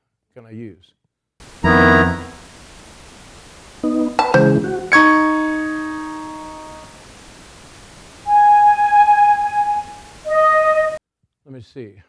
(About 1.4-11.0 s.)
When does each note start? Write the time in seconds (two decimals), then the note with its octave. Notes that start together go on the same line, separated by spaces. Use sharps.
1.64 F2 D#3 B3 E4 A#5
3.83 B3 D#4
4.19 B4 A5
4.34 C#3 E3 G#3 C5
4.64 F#4
4.92 D#4 C#6 G#6 C#7
8.27 G#5
10.26 D#5